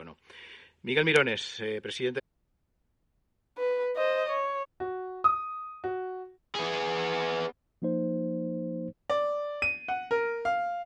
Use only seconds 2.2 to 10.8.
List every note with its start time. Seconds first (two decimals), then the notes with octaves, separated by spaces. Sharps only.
3.58 B4
3.96 C5 D#5
4.29 C#5
4.80 F#4
5.24 D#6
5.84 F#4
6.55 B3 G#4
7.82 F3 A#3 D#4 C5
9.10 D5
9.62 D#7
9.88 F#5
10.11 A#4
10.45 F5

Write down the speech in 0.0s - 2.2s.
o no. Miguel Mirones, eh, presidente